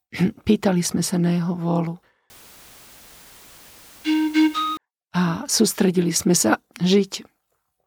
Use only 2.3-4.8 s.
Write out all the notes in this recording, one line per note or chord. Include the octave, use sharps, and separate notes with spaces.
D#4
D#4
D#6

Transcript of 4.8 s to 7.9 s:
a sústredili sme sa žiť e,